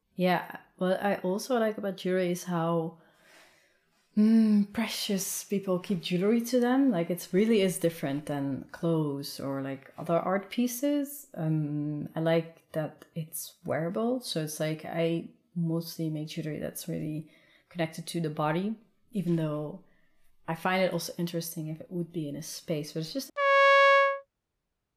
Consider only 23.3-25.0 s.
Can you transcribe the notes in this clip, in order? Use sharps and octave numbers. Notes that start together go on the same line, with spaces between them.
C#5